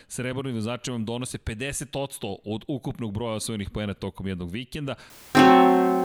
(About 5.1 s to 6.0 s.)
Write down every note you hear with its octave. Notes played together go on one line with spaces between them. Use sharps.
F#3 A3 C4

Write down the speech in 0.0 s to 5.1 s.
Srebrni vozači vam donose 50% od ukupnog broja osvojenih pojena tokom jednog vikenda.